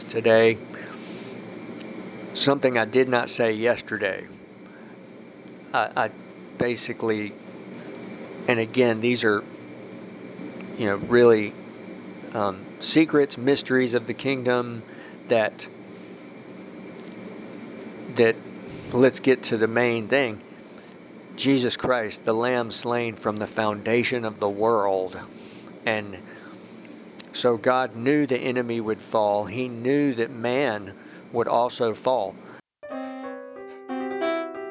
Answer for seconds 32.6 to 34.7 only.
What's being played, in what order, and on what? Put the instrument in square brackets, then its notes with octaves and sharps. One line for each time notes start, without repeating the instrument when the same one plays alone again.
[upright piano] D5
[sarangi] C4 [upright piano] C#5 D#5
[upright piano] B4 C#5
G4
[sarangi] C4 [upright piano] F#4
[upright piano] G4
G4
[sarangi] E4 [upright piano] F#4
[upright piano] G4